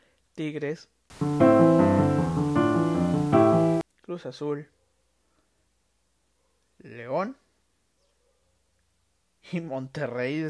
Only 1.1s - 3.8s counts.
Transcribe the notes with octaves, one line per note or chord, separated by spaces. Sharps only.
D3
A2 C4 E4
E3
G2
D3
E2
D3
A2 D4 F4
E3
F2
D3
A2 E4 G4
E3